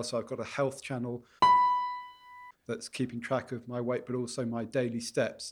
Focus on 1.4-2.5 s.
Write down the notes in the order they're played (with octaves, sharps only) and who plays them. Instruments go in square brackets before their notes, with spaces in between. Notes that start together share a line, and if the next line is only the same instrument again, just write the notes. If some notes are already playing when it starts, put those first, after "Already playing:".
[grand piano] B5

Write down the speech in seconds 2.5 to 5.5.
that's keeping track of my weight, but also my daily steps.